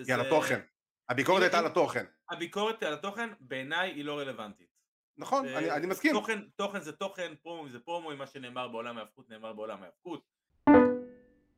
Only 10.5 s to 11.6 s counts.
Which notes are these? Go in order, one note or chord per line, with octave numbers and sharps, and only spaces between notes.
D4
B3